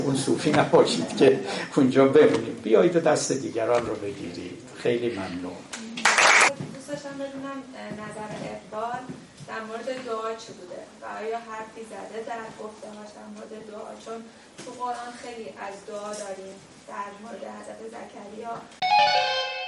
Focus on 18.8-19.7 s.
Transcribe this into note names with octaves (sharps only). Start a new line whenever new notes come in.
F#5
G#5
D5
F#5
C5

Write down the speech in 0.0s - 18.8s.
اون صوفی نباشید که اونجا بمونید بیایید و دست دیگران رو بگیرید. خیلی ممنون. دوست داشتم بدونم نظر اقبال در مورد دعا چی بوده؟ و آیا حرفی زده در گفتهاش در مورد دعا؟ چون تو قرآن خیلی از دعا داریم. در مورد حضرت زکریا